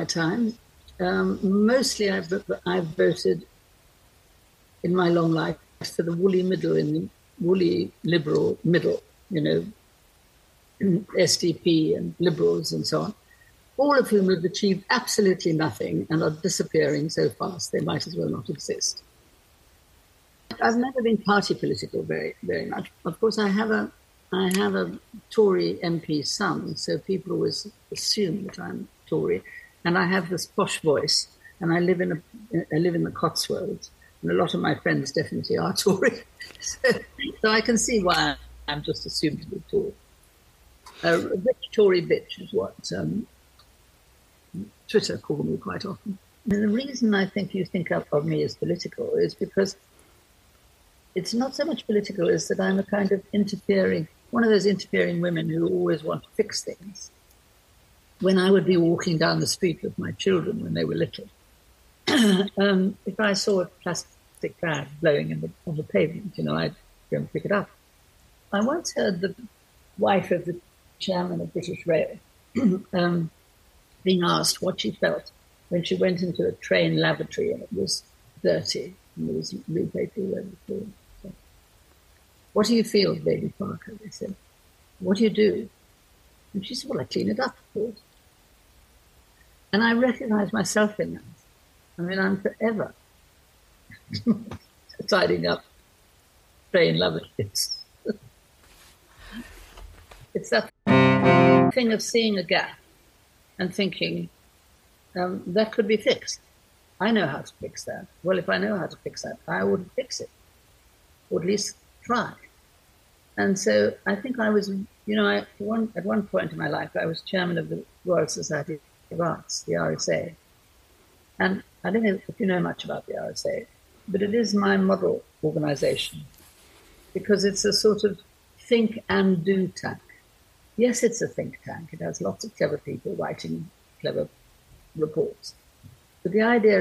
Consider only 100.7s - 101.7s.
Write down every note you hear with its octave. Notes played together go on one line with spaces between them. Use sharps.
G2 C3
C3 F3 C4 G4